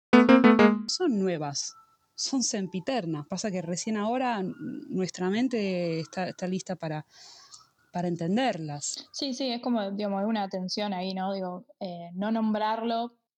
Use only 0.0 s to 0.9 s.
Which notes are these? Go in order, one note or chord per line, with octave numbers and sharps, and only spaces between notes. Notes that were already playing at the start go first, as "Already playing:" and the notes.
A3 B3
A#3 C4
A3 B3
G#3 A#3